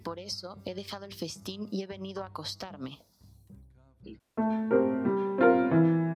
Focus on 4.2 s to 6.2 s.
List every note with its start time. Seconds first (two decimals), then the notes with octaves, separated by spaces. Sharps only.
4.37 A3
4.71 C4 G4 A#4
5.05 G3
5.38 C4 F4 A#4
5.71 E3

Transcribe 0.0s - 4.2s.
por eso he dejado el festín y he venido a acostarme. El